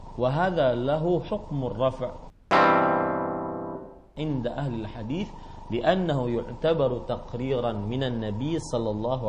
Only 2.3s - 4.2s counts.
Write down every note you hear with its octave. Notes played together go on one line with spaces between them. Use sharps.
G2 B2 E3 G3 C4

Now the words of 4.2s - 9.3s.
inda ahli al-hadis li'annahu yu'tabaru taqriran minan nabi sallallahu